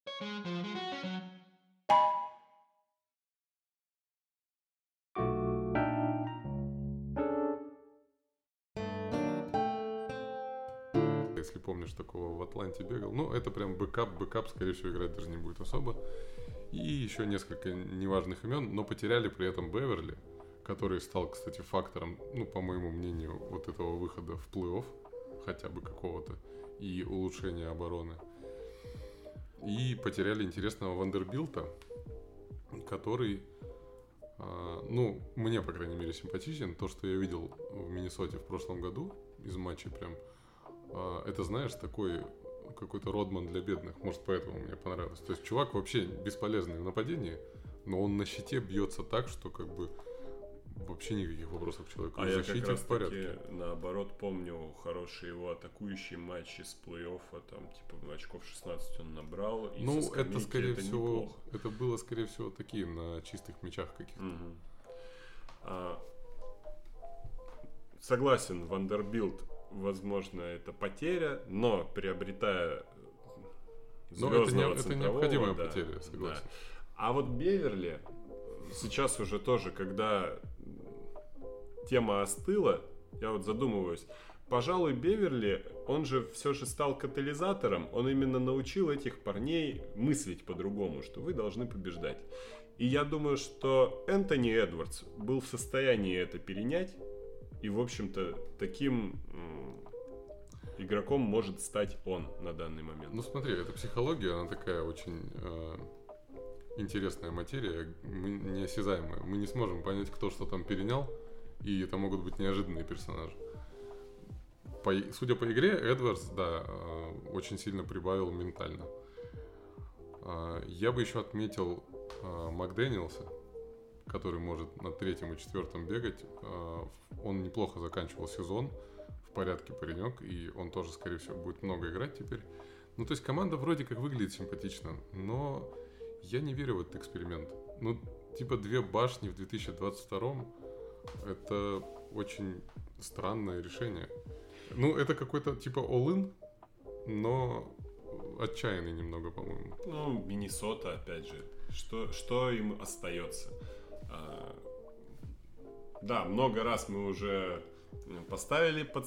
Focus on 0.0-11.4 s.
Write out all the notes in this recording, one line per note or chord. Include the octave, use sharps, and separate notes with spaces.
C#5
G#3
F3
G#3
F#4
C#4
F#3
D#5 G#5 B5
B1 A3 F4 F#4 D6
A#2 D4 D#4 E5 G5 F6
A#5
C#2
C#4 D4 G#4 A4 D5
G2 A3
D#3 F#3 A#3 D4
A3 G5
C4
A2 D3 E4 F4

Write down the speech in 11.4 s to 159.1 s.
если помнишь, такого в Атланте бегал. Ну, это прям backup, backup, скорее всего, играть даже не будет особо. И еще несколько неважных имен, но потеряли при этом Беверли, который стал, кстати, фактором, ну, по моему мнению, вот этого выхода в плей-офф хотя бы какого-то и улучшения обороны. И потеряли интересного Вандербилта, который, ну, мне, по крайней мере, симпатичен. То, что я видел в Миннесоте в прошлом году из матчей прям, э, это, знаешь, такой какой-то Родман для бедных. Может, поэтому мне понравилось. То есть чувак вообще бесполезный в нападении, но он на щите бьется так, что как бы вообще никаких вопросов к человеку. А я как раз в порядке. таки, наоборот, помню хорошие его атакующие матчи с плей-оффа, там, типа, очков 16 он набрал. И ну, это, скорее это всего, неплохо. это было, скорее всего, такие на чистых мячах каких-то. Угу. А, согласен, Вандербилд, возможно, это потеря, но приобретая но это, не, это необходимая да, потеря, согласен. Да. А вот Беверли, сейчас уже тоже, когда тема остыла, я вот задумываюсь, пожалуй, Беверли, он же все же стал катализатором, он именно научил этих парней мыслить по-другому, что вы должны побеждать. И я думаю, что Энтони Эдвардс был в состоянии это перенять, и, в общем-то, таким игроком может стать он на данный момент. Ну смотри, эта психология, она такая очень э, интересная материя, мы неосязаемая. Мы не сможем понять, кто что там перенял, и это могут быть неожиданные персонажи. По, судя по игре, Эдвардс, да, э, очень сильно прибавил ментально. Э, я бы еще отметил э, Макдэниелса, который может на третьем и четвертом бегать. Он неплохо заканчивал сезон, в порядке паренек, и он тоже, скорее всего, будет много играть теперь. Ну, то есть команда вроде как выглядит симпатично, но я не верю в этот эксперимент. Ну, типа две башни в 2022 это очень странное решение. Ну, это какой-то типа all-in, но отчаянный немного, по-моему. Ну, Миннесота, опять же. Что, что им остается? А, да, много раз мы уже поставили под